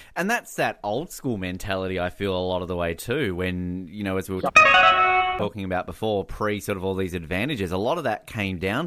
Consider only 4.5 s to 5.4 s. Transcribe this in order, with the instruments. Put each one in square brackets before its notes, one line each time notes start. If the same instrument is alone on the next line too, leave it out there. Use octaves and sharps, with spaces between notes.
[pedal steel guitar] D#5
C#5
F#5
E5
F#4